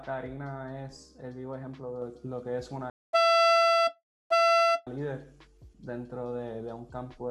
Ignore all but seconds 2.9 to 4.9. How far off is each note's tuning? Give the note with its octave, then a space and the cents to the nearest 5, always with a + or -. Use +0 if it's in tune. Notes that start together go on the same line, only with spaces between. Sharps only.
E5 +30
E5 +35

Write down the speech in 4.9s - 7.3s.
líder dentro de, un campo